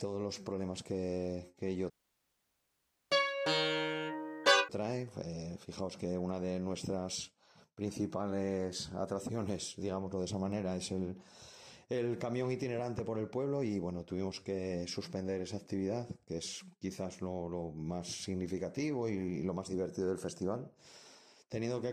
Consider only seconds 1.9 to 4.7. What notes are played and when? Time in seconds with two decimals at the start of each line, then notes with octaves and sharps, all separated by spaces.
3.11 C#5
3.46 D#3
4.46 G4 B4 C#5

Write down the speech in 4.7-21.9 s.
trae. eh, fijaos que una de nuestras principales atracciones, digámoslo de esa manera, es el, el camión itinerante por el pueblo y bueno, tuvimos que suspender esa actividad, que es quizás lo, más significativo y lo más divertido del festival, teniendo que